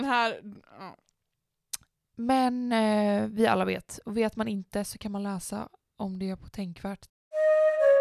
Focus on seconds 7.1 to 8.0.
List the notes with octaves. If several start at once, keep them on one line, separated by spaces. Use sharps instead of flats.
D#5
C#5